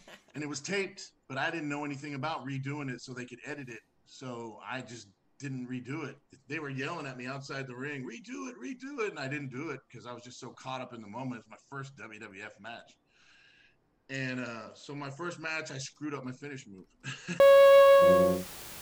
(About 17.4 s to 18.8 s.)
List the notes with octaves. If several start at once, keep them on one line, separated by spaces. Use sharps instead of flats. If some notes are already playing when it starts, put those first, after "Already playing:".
Already playing: C#5
F#2 F3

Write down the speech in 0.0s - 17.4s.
and it was taped, but I didn't know anything about redoing it so they could edit it. So I just didn't redo it. They were yelling at me outside the ring, redo it, redo it. And I didn't do it because I was just so caught up in the moment. It's my first WWF match. And uh, so my first match, I screwed up my finish move.